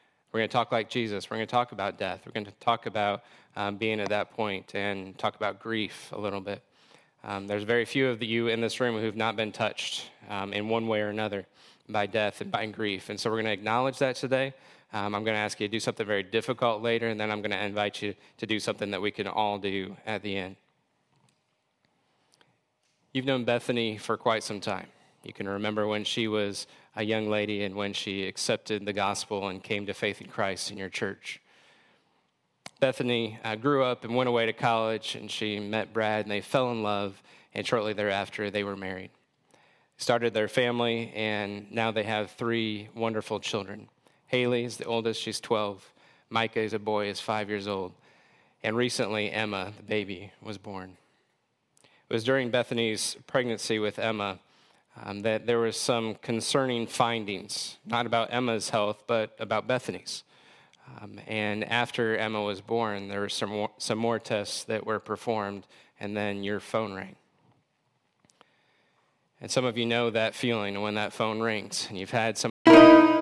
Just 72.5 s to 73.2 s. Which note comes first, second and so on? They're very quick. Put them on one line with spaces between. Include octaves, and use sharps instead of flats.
E4 A#4 D#4 D#5